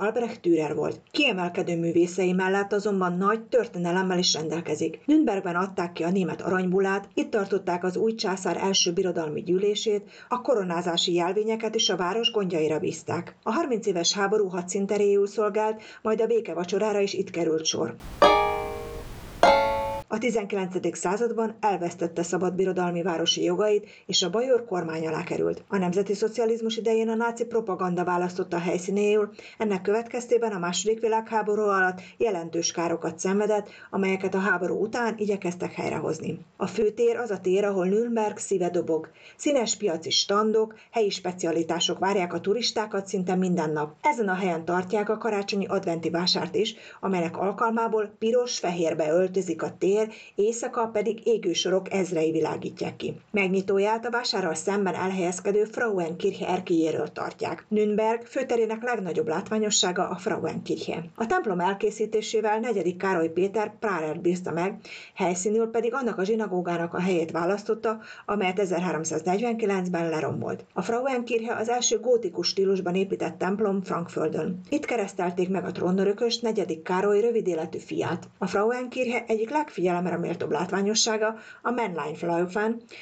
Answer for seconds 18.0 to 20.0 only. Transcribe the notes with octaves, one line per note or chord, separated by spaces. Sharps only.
D#3 G#4 D5
A3 C#4 F5